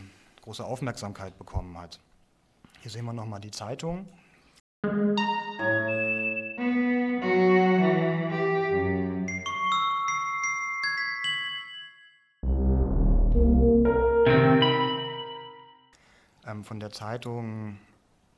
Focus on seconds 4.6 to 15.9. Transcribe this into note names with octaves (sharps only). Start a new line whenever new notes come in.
G#3
A#5
A2 G#6
E7
B3
F#3 F#4
E3
G4
F#2
C7
C#6
E6
C7
C7
G#6
B6
F#7
C2
D#1
C2 A#3
A#4
C3 D#3 C4
B5